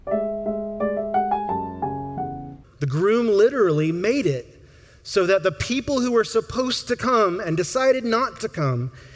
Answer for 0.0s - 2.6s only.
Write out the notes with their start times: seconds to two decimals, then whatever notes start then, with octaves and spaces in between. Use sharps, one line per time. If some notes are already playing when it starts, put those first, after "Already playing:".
0.07 D5
0.11 G#3 E5
0.46 G#3 E5
0.80 G#3 D5
0.96 E5
1.14 G#3 F#5
1.31 G#5
1.48 F#2 A5
1.82 C#3 G#5
2.17 E2 F#5